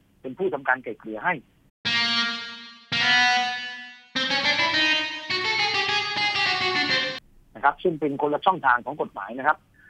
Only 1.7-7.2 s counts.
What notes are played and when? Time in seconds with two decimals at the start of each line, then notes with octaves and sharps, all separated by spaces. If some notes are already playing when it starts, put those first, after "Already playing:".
1.85 A#3
2.92 A#3
3.01 B3
4.16 C4
4.30 C#4
4.45 D4
4.59 E4
4.74 D#4
5.31 F#4
5.46 A4
5.60 G#4
5.75 G4
5.89 G#4
6.17 G#4
6.35 G4
6.47 F#4
6.61 F#4
6.76 D4
6.90 C4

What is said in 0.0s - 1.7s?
เป็นผู้ทำการไกลเกลี่ยให้